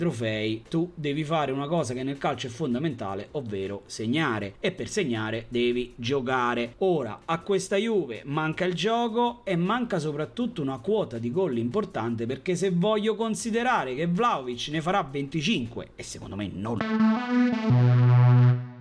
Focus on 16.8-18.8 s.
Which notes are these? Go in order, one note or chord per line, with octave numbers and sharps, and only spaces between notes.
A3
A3
B3
A3
B2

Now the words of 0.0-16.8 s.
trofei, tu devi fare una cosa che nel calcio è fondamentale, ovvero segnare e per segnare devi giocare. Ora a questa Juve manca il gioco e manca soprattutto una quota di gol importante perché se voglio considerare che Vlaovic ne farà 25 e secondo me non